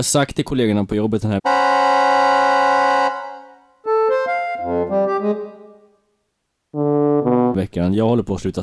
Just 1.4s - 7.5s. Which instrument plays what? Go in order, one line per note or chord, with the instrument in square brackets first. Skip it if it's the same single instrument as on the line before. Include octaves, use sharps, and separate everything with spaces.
[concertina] C#4 C5 F#5 A#5 B5
[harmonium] A4
C5
F5
F2
G3
G4
G#3
[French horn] D3
B2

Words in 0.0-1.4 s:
sagt till kollegorna på jobbet den här